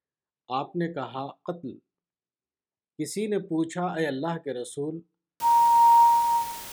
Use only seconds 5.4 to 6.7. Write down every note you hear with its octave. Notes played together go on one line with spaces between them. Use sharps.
A#5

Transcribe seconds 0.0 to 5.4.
آپ نے کہا، قتل۔ کسی نے پوچھا، اے اللہ کے رسول